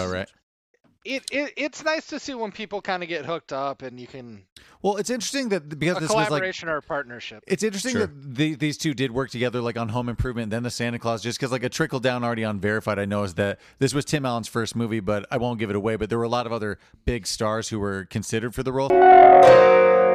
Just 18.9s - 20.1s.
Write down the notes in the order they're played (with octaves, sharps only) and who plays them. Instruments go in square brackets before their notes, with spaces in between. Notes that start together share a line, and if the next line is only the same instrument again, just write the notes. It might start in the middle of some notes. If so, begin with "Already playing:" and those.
Already playing: [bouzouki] F#3 C#4 F#4 [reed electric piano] F5
[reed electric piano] F#5
F5
D#5
C#5
[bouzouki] F#3 A#3 D#4 [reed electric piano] C5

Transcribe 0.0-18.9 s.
about right. It, it it's nice to see when people kind of get hooked up and you can Well, it's interesting that because A this was like collaboration or a partnership. It's interesting Sure. that the, these two did work together, like on Home Improvement, then the Santa Claus, just because like a trickle down already on Verified. I know is that this was Tim Allen's first movie, but I won't give it away. But there were a lot of other big stars who were considered for the role,